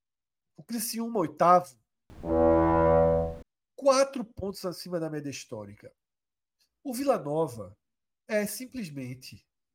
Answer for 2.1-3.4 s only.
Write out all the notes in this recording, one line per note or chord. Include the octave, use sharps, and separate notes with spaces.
E2